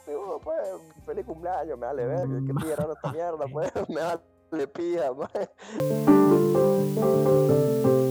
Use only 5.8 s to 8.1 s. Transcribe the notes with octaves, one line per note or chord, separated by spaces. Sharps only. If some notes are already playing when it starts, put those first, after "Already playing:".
Already playing: D3 C5
A3
G3 D4 G4
D3
F4 A4
G3
G4 C5
G3
D3
A3
G4 C5
D3
G4 C5
D3
C3 A4 D5
A3
C3 G4 C5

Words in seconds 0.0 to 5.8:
pijudo, pues, feliz cumpleaños, me vale ver, que tiraron esta mierda, pues, me vale pija, mae.